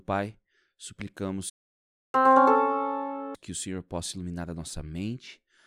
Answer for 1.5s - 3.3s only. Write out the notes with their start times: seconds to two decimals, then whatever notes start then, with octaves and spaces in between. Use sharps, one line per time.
2.14 C4
2.25 C4
2.36 C#4
2.47 A4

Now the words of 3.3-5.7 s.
que o Senhor possa iluminar a nossa mente